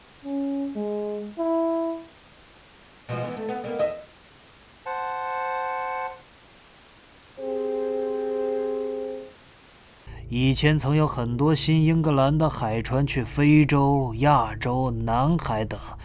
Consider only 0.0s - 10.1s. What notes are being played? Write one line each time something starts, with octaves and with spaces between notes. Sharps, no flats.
C#4
G#3
E4
B2 F3 G#3
E3 B3
A3
B3
G3 A#3 B3
E2 D#5 E5
C5 F#5 A5
C4 G4 G#4 C5